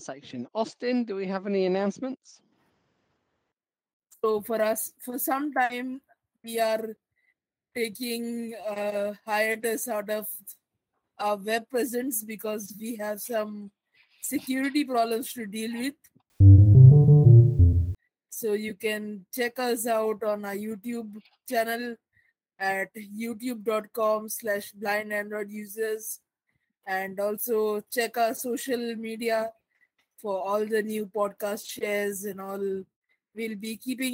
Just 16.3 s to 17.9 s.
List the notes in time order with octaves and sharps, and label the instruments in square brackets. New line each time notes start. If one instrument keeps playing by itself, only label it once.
[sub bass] G2
G#2
C3
D3
D3
A#2
F2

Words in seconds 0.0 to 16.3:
section. Austin, do we have any announcements? So for us, for some time, we are taking uh, hiatus out of our web presence because we have some security problems to deal with.